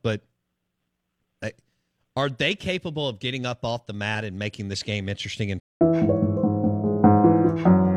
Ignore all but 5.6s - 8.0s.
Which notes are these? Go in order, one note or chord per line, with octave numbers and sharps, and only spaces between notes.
E3 E5
G#2
C#5
G#2
C5
G#2
G#2
G#3
G#2
E3
E3
F#2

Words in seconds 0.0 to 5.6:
But uh, are they capable of getting up off the mat and making this game interesting in